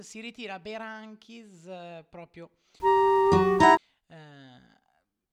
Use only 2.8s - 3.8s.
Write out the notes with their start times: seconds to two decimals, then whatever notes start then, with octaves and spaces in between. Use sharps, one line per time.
2.83 G4 A#5
3.32 F#3 F#4
3.60 D#4 E4 F#5 A#5